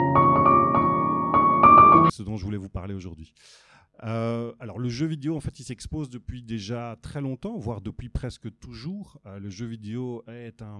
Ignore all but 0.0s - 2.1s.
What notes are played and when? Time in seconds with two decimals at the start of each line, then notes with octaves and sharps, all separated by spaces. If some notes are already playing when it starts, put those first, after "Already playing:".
Already playing: F2 C#3 F3 A#5
0.15 C#6
0.36 C#6
0.46 D6
0.75 C#6
1.34 C#6
1.63 D6
1.78 D6
1.92 E3 C#6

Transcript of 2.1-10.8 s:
ce dont je voulais vous parler aujourd'hui. Alors le jeu vidéo, en fait, il s'expose depuis déjà très longtemps, voire depuis presque toujours. Le jeu vidéo est un